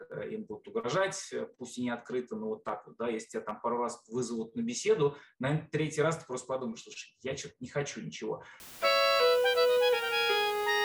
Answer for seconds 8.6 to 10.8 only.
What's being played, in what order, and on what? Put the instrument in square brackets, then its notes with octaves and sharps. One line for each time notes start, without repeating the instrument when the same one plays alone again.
[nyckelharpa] C#5 [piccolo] E5
[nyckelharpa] B4
[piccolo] G5
[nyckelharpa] B4 [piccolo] E5
[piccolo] D#5
G#5
[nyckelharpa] A#4 [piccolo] G#5
[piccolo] G5
G#5
[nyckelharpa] G#4
[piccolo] A#5